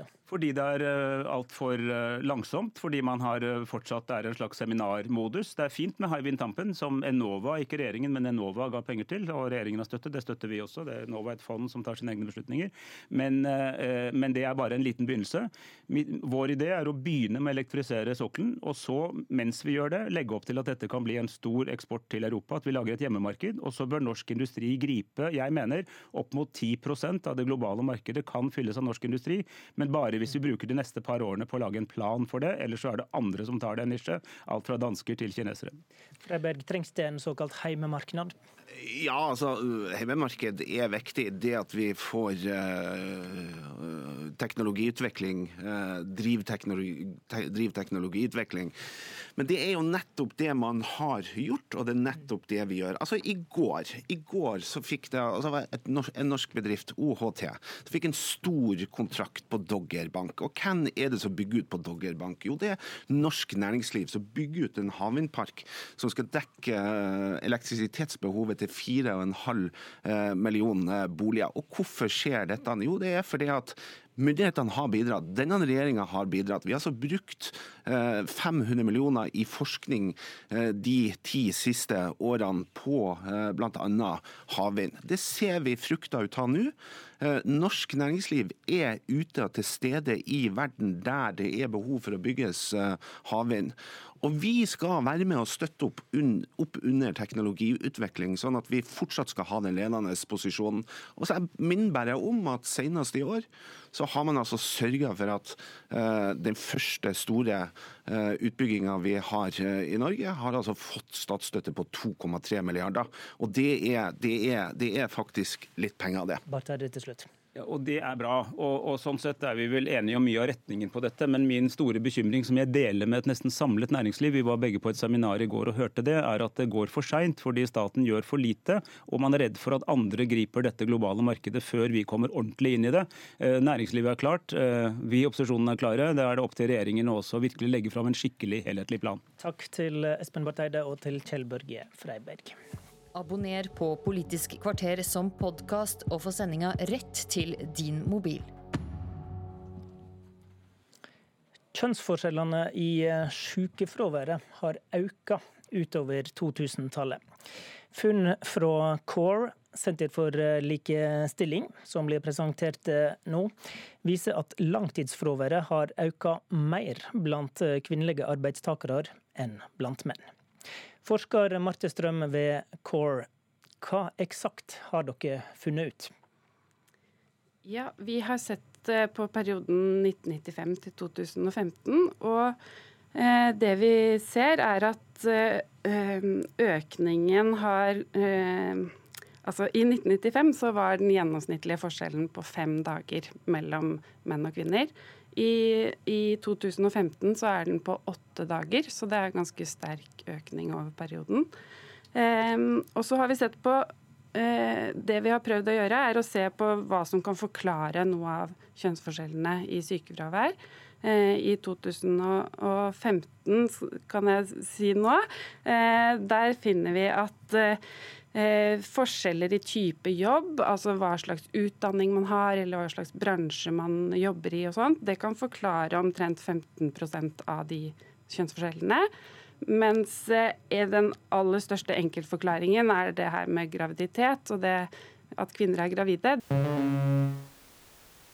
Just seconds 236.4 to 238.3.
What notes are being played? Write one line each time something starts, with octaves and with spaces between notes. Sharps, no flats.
C#3
D3
C#3